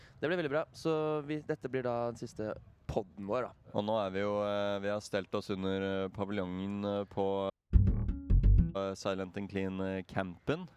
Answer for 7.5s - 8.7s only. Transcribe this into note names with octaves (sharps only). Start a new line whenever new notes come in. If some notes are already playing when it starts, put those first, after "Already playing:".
A#1 G2
D1 G3
C#4
F1
G1
E3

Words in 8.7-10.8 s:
Silent and Clean-campen.